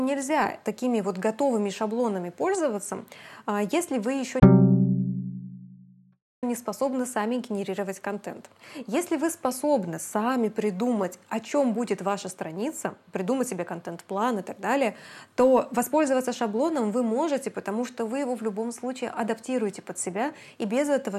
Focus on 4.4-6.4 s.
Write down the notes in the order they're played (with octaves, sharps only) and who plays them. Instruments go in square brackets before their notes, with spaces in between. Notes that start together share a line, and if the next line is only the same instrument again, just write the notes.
[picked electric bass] C3 F#3 G3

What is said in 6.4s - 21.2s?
не способны сами генерировать контент. Если вы способны сами придумать, о чем будет ваша страница, придумать себе контент-план и так далее, то воспользоваться шаблоном вы можете, потому что вы его в любом случае адаптируете под себя, и без этого